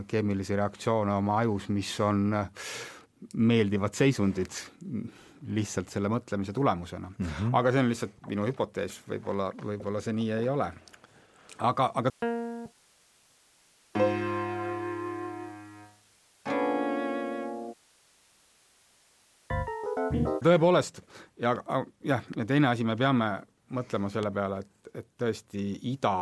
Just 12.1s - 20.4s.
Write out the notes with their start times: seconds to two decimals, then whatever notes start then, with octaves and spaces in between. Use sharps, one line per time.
12.22 A#3
13.95 G#2 F4 C5
16.46 A#2 A3 B3 C#4 D4 G#5 D6
19.50 G1 D2 C5 F5 B5 A6
19.67 A4 A#5
19.83 G#4 A4 B4
19.97 C4 A4 C5 E5 F#5
20.10 D#2 B2 D3 E3 A#3 B3
20.25 D#4 G4 A#4 C5 D#5 E5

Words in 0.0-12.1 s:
keemilisi reaktsioone oma ajus, mis on meeldivad seisundid lihtsalt selle mõtlemise tulemusena mm. -hmm. aga see on lihtsalt minu hüpotees, võib-olla, võib-olla see nii ei ole. aga, aga